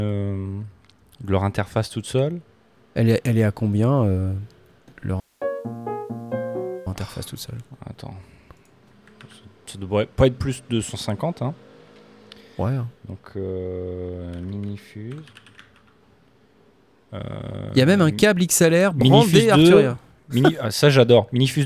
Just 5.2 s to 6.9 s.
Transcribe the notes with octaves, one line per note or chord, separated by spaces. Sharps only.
A#3 C#5
A#2
A#3 G#4
A#2
A#2 C5
F#3